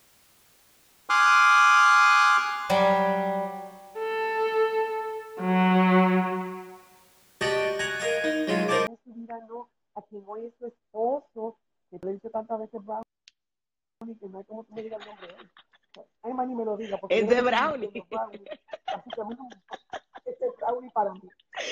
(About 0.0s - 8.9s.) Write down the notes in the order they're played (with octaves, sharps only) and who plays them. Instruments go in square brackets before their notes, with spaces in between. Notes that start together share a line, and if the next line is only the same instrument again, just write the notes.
[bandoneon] G#5 C6 D6 D#6 F6 F#6
[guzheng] F#3 G3
[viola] A4
F#3
[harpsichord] F#4 G4 D5 D#5 G5 A5
F#5 G#5 A#5
A#4 D#5 F5 G#5
D#4
F#3 G#3 F4
D#4 A#4 C5 D5 A5 D6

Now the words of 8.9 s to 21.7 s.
en su vida o no a quien hoy es su esposo, que lo he dicho tantas veces Brownie, que no hay como tú me digas el nombre de él. Ay, me lo diga. Porque es de Brownie. Así que a mí no este es Brownie para mí.